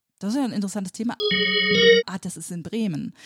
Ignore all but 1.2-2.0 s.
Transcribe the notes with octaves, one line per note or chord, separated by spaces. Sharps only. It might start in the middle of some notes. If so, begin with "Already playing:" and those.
Already playing: G#4
F#3
F#3 A#4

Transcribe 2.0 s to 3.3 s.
Ah, das ist in Bremen.